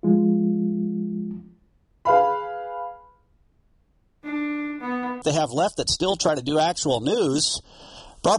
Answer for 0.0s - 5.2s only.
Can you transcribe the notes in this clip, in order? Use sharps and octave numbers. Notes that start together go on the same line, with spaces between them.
F3 G#3 F4
G#4 B4 F5 B5
D4
B3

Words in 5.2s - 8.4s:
they have left that still try to do actual news are